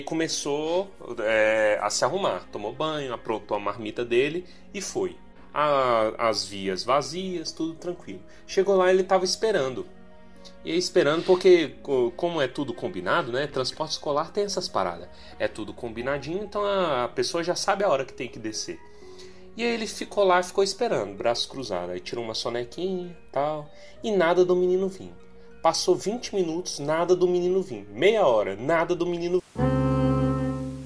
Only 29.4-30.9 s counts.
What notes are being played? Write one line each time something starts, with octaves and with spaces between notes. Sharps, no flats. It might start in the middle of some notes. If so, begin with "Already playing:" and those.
C#2 C4